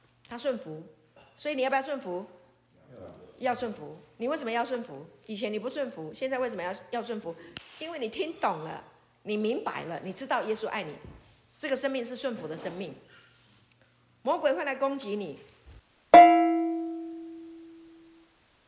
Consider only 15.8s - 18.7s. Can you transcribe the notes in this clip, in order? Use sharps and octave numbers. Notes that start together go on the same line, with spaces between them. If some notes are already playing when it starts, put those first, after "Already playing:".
E4 F5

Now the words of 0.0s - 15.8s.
他顺服。所以你要不要顺服？要顺服。你为什么要顺服？以前你不顺服，现在为什么要要顺服？因为你听懂了，你明白了，你知道耶稣爱你，这个生命是顺服的生命。魔鬼会来攻击你，